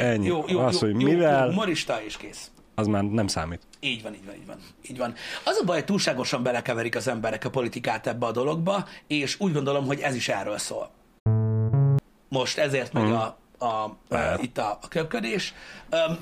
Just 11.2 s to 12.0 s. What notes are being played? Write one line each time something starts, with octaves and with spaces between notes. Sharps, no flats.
A2
C#3